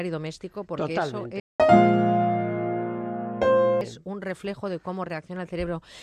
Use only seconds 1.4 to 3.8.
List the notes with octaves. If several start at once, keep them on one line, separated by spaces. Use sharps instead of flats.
D#5
A#2 F3 G#3 F5
C5